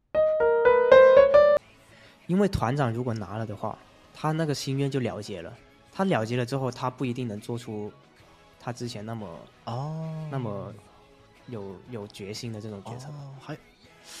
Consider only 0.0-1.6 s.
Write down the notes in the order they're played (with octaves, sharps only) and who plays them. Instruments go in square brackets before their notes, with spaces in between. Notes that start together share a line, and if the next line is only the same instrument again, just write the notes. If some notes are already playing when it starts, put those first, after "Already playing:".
[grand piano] D#5
A#4
B4
C5
C#5
D5